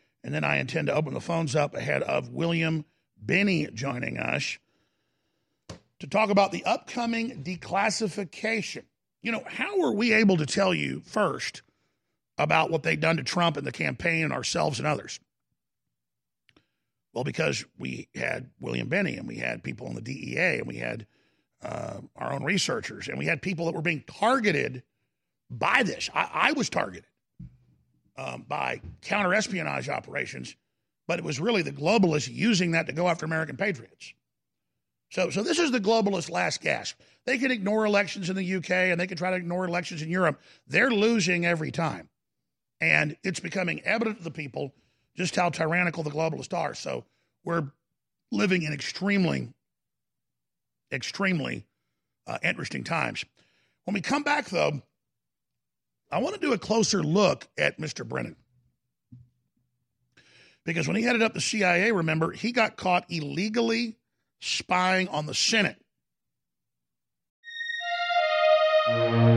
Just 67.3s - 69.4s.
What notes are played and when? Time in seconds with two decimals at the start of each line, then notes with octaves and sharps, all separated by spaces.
67.42 A#6
67.78 F5
68.13 D#5
68.55 D#5
68.85 A#2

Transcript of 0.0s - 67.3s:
And then I intend to open the phones up ahead of William Binney joining us to talk about the upcoming declassification. You know, how were we able to tell you first about what they'd done to Trump and the campaign and ourselves and others? Well, because we had William Binney and we had people in the DEA and we had uh, our own researchers and we had people that were being targeted by this. I, I was targeted um, by counter espionage operations, but it was really the globalists using that to go after American patriots. So, so this is the globalist last gasp. They can ignore elections in the UK and they can try to ignore elections in Europe. They're losing every time. And it's becoming evident to the people just how tyrannical the globalists are. So we're living in extremely, extremely uh, interesting times. When we come back, though, I want to do a closer look at Mr. Brennan. Because when he headed up the CIA, remember, he got caught illegally spying on the Senate.